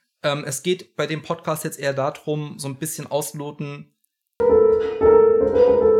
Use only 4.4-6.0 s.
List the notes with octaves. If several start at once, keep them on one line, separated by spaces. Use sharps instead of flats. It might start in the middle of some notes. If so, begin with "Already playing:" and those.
Already playing: A#4 B4
A4
A4
A#4
C5
B4
A#4
A4